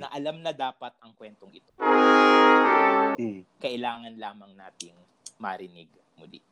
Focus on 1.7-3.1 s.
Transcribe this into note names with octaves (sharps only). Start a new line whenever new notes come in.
C4 D#4 F#4 G#4 A#4
G#3 C#4 F#4 G4 A4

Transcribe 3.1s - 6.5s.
Mm. Kailangan lamang nating marinig muli.